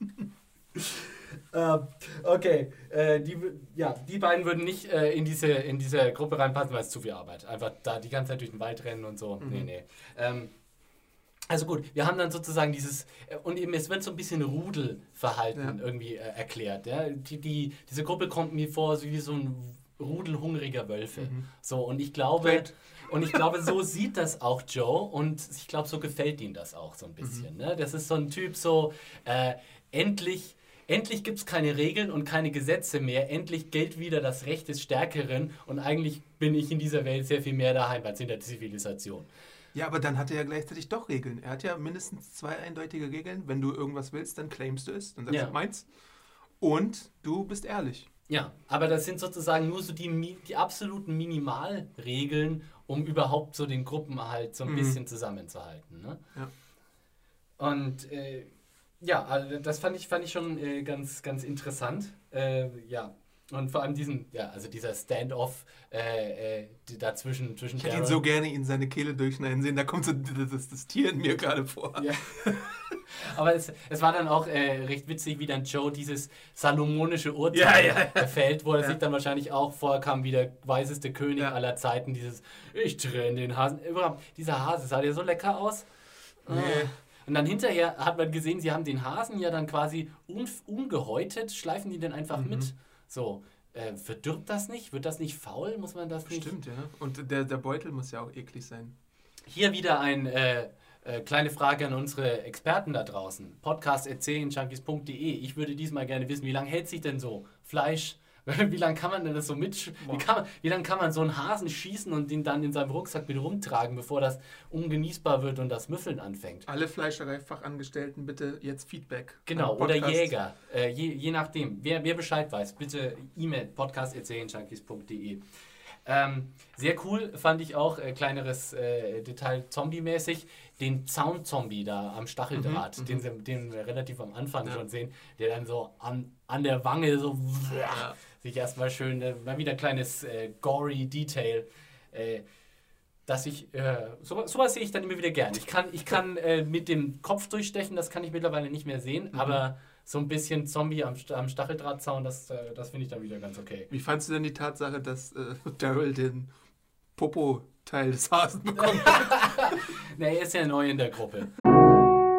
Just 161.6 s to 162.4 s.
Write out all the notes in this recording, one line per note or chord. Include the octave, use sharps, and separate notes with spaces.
C#2 C3 D#3 F#4